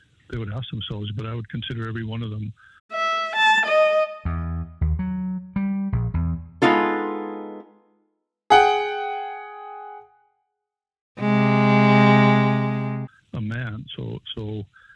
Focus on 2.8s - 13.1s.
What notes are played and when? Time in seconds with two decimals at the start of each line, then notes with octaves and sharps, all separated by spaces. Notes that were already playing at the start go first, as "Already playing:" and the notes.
2.92 E5
3.36 A5
3.66 D#5
4.25 E2
4.81 D#2
4.99 F#3
5.56 G3
5.92 A#1
6.14 E2
6.62 G#3 B3 D#4 F4 A4
8.50 G#4 F#5 G5
11.20 C3 G#3